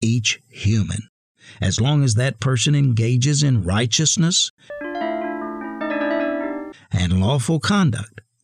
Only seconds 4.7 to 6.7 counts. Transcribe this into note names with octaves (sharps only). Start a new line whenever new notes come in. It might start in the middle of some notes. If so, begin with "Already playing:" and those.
Already playing: D5
D4 F4
F5
A3 E4 E5
D4 F4
A3
C#4 E4
A3 D#4 D#5
D4 D5
C#4 D4 E4 D5
E4 E5
B3 D4 D5
D#4 G4